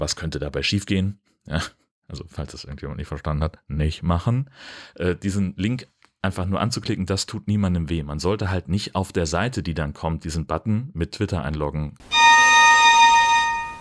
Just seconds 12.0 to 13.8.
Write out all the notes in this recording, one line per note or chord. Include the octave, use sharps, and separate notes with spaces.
A#5 D#6